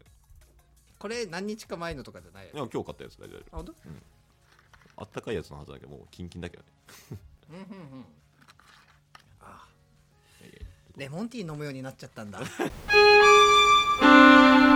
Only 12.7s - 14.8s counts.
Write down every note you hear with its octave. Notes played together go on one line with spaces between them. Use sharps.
G#4 G#5
D6
C4 D4